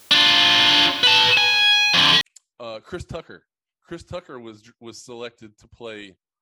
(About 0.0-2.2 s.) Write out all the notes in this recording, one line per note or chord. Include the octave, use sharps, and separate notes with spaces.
D4 F4
B4 A5
G#5
F2 D3